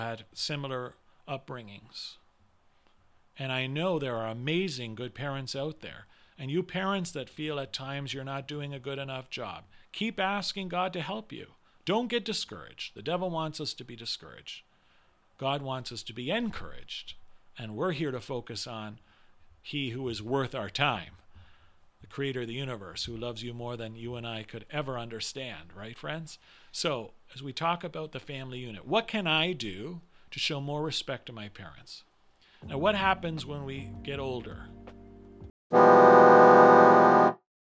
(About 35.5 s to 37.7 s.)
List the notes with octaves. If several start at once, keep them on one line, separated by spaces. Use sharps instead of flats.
B2 E3 F3 G3 G#3 B3